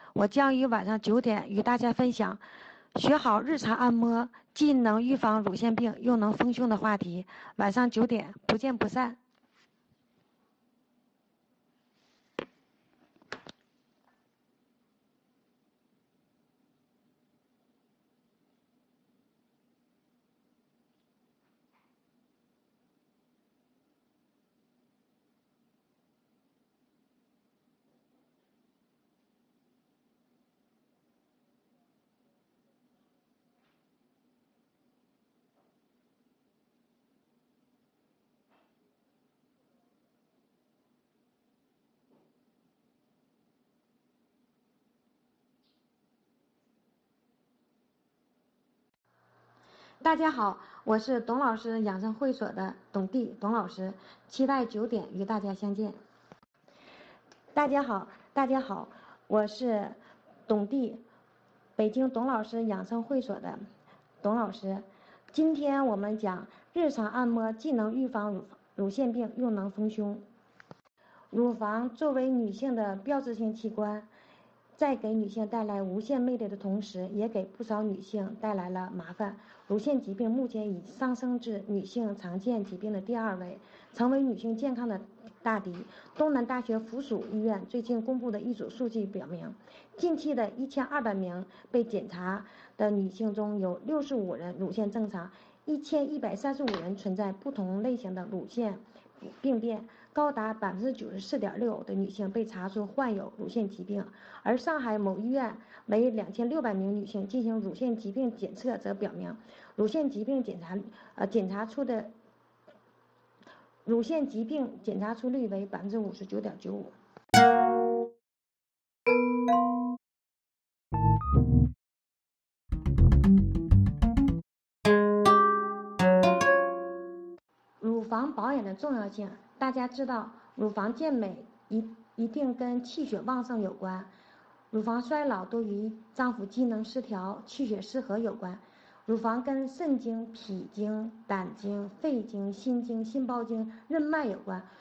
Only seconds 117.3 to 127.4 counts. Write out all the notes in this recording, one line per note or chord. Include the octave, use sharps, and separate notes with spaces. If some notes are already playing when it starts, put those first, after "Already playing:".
A#3 F#4
B3 A#4 B4 A5
F5 C6
A1 A2 D#3 A5
C#2 D#6
C#2 A2 C3 D#3 A#3 B3
D#3
C#2
E1
C#2
G3
F#1
E3
G2
D3
A#3
C#4
E3
G#3
G4
F#3
F4
C#5